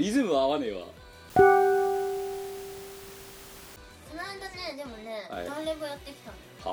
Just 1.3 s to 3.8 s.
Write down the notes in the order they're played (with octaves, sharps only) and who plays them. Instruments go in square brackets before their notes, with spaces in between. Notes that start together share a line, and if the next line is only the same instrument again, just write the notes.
[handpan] G4 F#5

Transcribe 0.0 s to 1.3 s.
リズムは合わねえわ。こ